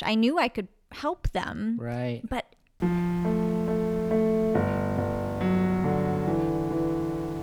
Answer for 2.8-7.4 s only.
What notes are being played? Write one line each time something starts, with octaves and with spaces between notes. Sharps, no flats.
F3
A3
A3
A3
G1
G1
F#3
D3
E3
E3